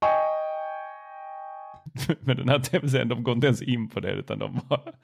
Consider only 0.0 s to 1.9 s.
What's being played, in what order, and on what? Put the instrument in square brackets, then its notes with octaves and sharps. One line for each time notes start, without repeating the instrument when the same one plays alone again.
[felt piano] D#5 G5 G#5 C#6